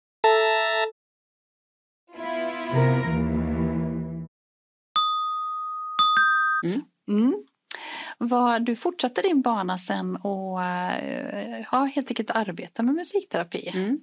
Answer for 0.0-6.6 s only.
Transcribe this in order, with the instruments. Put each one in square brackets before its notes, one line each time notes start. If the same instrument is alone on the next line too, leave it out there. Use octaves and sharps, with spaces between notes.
[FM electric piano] A4 [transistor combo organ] E5 A5 A#5
[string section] B3 E4 F4
[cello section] C3 A#4
[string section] D#2 [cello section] E3
[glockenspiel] D#6
D#6
G6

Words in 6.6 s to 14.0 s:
Mm. Mm. Var, du fortsatte din bana sen och eh, ja, helt enkelt arbeta med musikterapi mm.